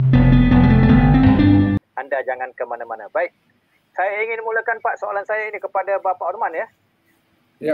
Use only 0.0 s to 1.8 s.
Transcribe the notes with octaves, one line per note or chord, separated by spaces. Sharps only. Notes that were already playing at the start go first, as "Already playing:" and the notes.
Already playing: C3
F1 B3
B3
F1 B3
G3
A3
A3
G1 B3
C4
G2
D4